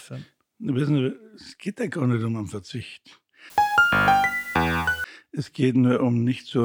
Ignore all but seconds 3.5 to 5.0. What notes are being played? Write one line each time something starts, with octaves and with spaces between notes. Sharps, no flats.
G#5
F6
G1
G5
B6
E2
F#6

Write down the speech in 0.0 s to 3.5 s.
führen. Wissen Sie, es geht ja gar nicht um einen Verzicht.